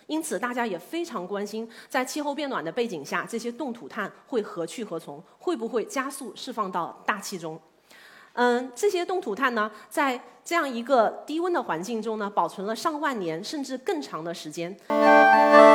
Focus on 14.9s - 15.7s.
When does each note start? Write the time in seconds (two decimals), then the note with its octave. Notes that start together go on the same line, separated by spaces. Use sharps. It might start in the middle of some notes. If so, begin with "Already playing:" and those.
Already playing: A3 D4
15.01 A5
15.06 G5
15.32 A3 D4 A5
15.53 D5
15.58 E5